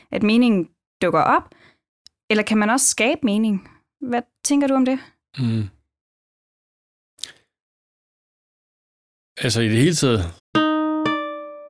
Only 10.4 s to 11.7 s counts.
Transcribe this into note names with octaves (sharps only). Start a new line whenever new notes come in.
D#4
D5